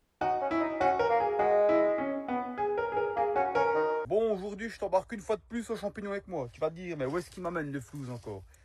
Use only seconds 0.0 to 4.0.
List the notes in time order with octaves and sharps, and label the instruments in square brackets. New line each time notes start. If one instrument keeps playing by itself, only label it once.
[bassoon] D#4 [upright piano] F#4
[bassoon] C#4
[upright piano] E4
[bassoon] D#4
[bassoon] C#4 [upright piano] F#4
[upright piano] A#4
[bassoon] A#3
[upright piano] G#4
[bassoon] G#3 [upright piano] F#4
[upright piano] E4
C#4
B3
G#4
A#4
G#4
A#4
[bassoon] A#3 [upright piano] G#4
[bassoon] C#4 [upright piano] F#4
[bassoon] C#4 [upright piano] A#4
[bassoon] D#3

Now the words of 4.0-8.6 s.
Bon, aujourd'hui, je t'embarque une fois de plus aux champignons avec moi. Tu vas te dire, mais où est-ce qu'il m'amène le flouze encore?